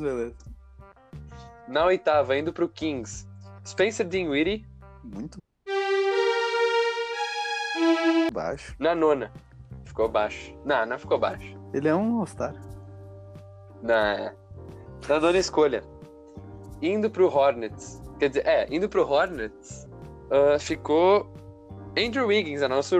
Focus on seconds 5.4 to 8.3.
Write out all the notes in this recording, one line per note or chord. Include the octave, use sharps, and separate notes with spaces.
G4
A#4
G#5
E4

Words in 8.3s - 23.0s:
baixo. Na nona, ficou baixo. Não, não ficou baixo. Ele é um All-Star. Não, na nona escolha, indo pro Hornets. Quer dizer, é, indo pro Hornets, uh, ficou Andrew Wiggins, a nosso